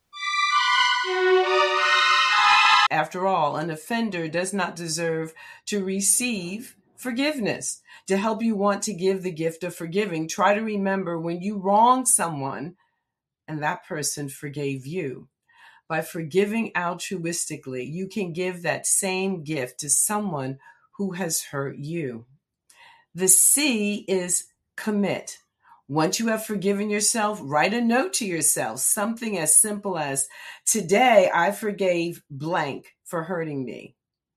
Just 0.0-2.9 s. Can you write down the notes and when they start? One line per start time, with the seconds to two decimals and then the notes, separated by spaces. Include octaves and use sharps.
0.12 D6 B6
0.49 B5 C6 F#6
1.03 F#4
1.40 D5 A#5 D#6
1.72 C6 D#6 E6 F#6 A#6
2.27 G#5 A5 B5 C6 D#6 E6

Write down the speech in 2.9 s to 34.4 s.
After all, an offender does not deserve to receive forgiveness. To help you want to give the gift of forgiving, try to remember when you wronged someone and that person forgave you. By forgiving altruistically, you can give that same gift to someone who has hurt you. The C is commit. Once you have forgiven yourself, write a note to yourself, something as simple as, Today I forgave blank for hurting me.